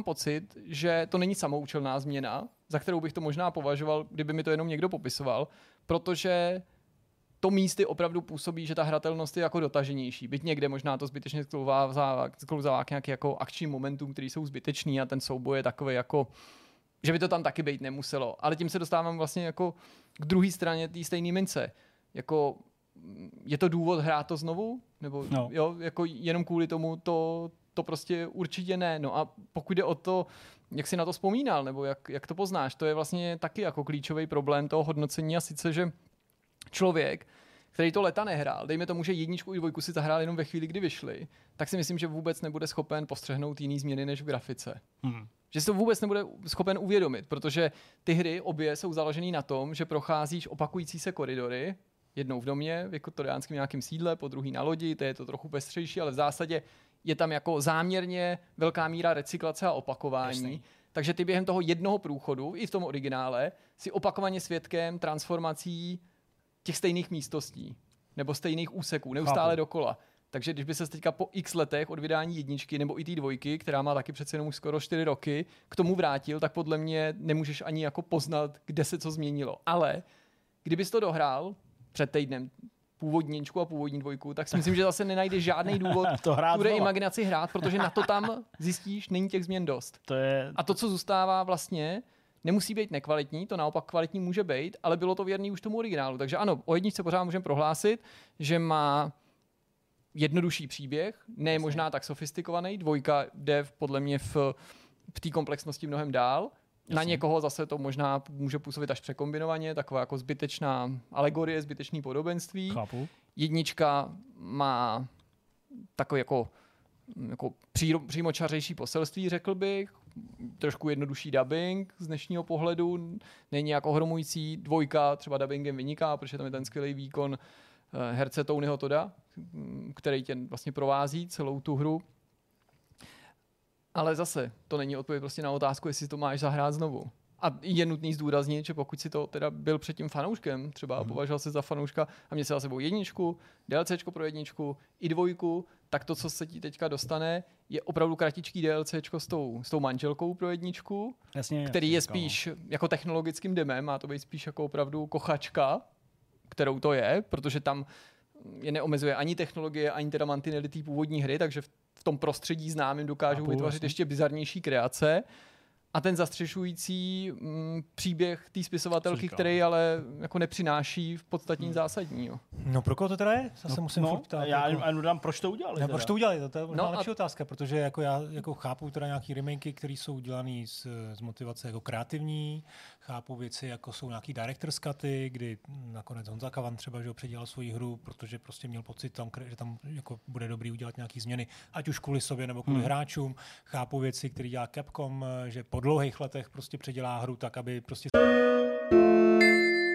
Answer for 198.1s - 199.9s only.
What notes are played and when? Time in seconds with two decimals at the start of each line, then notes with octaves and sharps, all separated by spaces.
198.14 B3 C#5 D#5
198.91 A3 F4
199.41 A6 C7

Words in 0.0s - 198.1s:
pocit, že to není samoučelná změna, za kterou bych to možná považoval, kdyby mi to jenom někdo popisoval, protože to místy opravdu působí, že ta hratelnost je jako dotaženější. Byť někde možná to zbytečně sklouzává k nějaký jako akčním momentům, který jsou zbytečný a ten souboj je takový jako že by to tam taky být nemuselo. Ale tím se dostávám vlastně jako k druhé straně té stejné mince. Jako je to důvod hrát to znovu? Nebo No. jo, jako jenom kvůli tomu to, to prostě určitě ne. No a pokud jde o to, jak si na to vzpomínal, nebo jak, jak to poznáš, to je vlastně taky jako klíčový problém toho hodnocení a sice, že člověk, který to leta nehrál, dejme tomu, že jedničku i dvojku si zahrál jenom ve chvíli, kdy vyšly, tak si myslím, že vůbec nebude schopen postřehnout jiný změny než v grafice. Hmm. Že si to vůbec nebude schopen uvědomit, protože ty hry obě jsou založené na tom, že procházíš opakující se koridory, jednou v domě, v viktoriánském nějakém sídle, po druhý na lodi, to je to trochu pestřejší, ale v zásadě je tam jako záměrně velká míra recyklace a opakování. Jasný. Takže ty během toho jednoho průchodu, i v tom originále, si opakovaně svědkem transformací těch stejných místností nebo stejných úseků, neustále Chápu. dokola. Takže když by se teďka po x letech od vydání jedničky nebo i té dvojky, která má taky přece jenom už skoro 4 roky, k tomu vrátil, tak podle mě nemůžeš ani jako poznat, kde se co změnilo. Ale kdybys to dohrál před týdnem, původní jedničku a původní dvojku, tak si myslím, že zase nenajdeš žádný důvod To hrát tu znova. reimaginaci hrát, protože na to tam zjistíš, není těch změn dost. To je... A to, co zůstává vlastně, nemusí být nekvalitní, to naopak kvalitní může být, ale bylo to věrný už tomu originálu. Takže ano, o jedničce pořád můžeme prohlásit, že má jednodušší příběh, ne možná tak sofistikovaný, dvojka jde podle mě v, v té komplexnosti mnohem dál. Na někoho zase to možná může působit až překombinovaně, taková jako zbytečná alegorie, zbytečný podobenství. Chápu. Jednička má takový jako, jako příro, přímočařejší poselství, řekl bych. Trošku jednodušší dubbing z dnešního pohledu. Není jako ohromující. Dvojka třeba dubbingem vyniká, protože tam je ten skvělý výkon eh, herce Tonyho Toda, který tě vlastně provází celou tu hru. Ale zase, to není odpověď prostě na otázku, jestli to máš zahrát znovu. A je nutný zdůraznit, že pokud si to teda byl předtím fanouškem, třeba a považoval se za fanouška a měl se za sebou jedničku, DLCčko pro jedničku i dvojku, tak to, co se ti teďka dostane, je opravdu kratičký DLCčko s tou, s tou manželkou pro jedničku, Jasně, který jasně, je říkal, spíš jako technologickým demem, má to být spíš jako opravdu kochačka, kterou to je, protože tam je neomezuje ani technologie, ani teda mantinely té původní hry, takže v v tom prostředí známým dokážou Chápu, vytvořit jasně. ještě bizarnější kreace. A ten zastřešující mm, příběh té spisovatelky, který ale jako nepřináší v podstatě nic zásadního. No pro koho to teda je? Zase No, musím no, ptát. já jako- dám, proč to udělali. Ne, teda. proč to udělali? To, to je možná No no a- lepší otázka, protože jako já jako chápu teda nějaký remakey, které jsou dělané z, z motivace jako kreativní, chápu věci, jako jsou nějaký director's cuty, kdy nakonec Honza Kavan třeba že ho předělal svoji hru, protože prostě měl pocit, tam, že tam jako bude dobrý udělat nějaký změny, ať už kvůli sobě nebo kvůli Hmm. hráčům. Chápu věci, které dělá Capcom, že po dlouhých letech prostě předělá hru tak, aby prostě